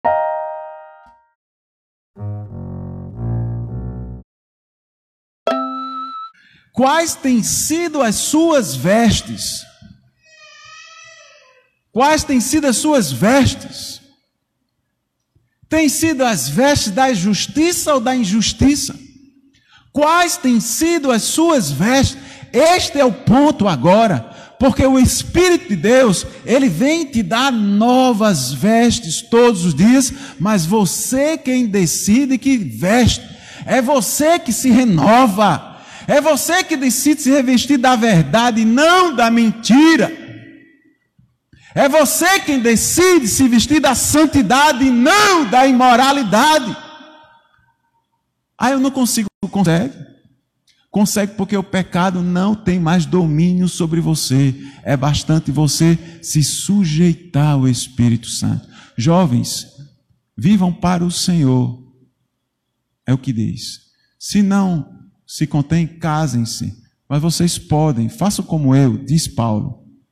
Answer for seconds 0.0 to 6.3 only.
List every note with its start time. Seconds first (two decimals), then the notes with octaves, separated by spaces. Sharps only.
0.05 D#5 F5 G5 A#5
2.17 G#2
2.51 F#1
3.15 A#1
3.64 B1
5.47 C4 E5 E6